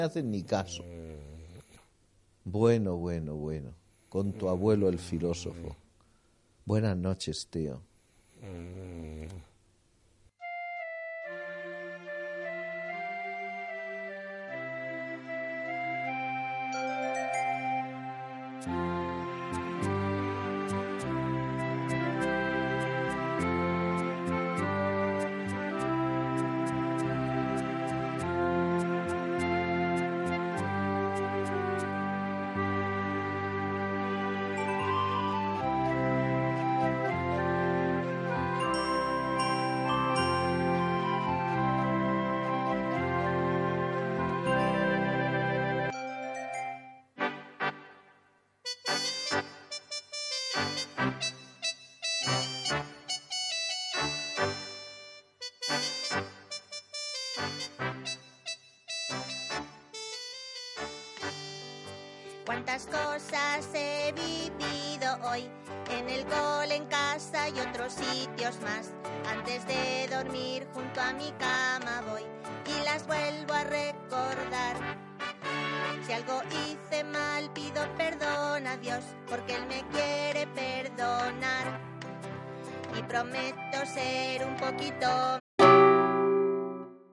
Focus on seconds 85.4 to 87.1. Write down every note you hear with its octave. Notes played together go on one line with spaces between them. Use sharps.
C3 F#3 E4 G4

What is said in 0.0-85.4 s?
haces ni caso. Bueno, bueno, bueno. Con tu abuelo el filósofo. Buenas noches, Teo. Cosas he vivido hoy, en el cole, en casa y otros sitios más. Antes de dormir junto a mi cama voy y las vuelvo a recordar. Si algo hice mal pido perdón a Dios porque Él me quiere perdonar. Y prometo ser un poquito